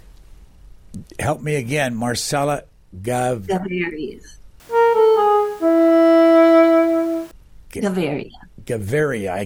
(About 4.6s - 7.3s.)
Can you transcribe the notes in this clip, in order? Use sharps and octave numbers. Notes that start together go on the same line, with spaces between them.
A#4
A4
G#4
E4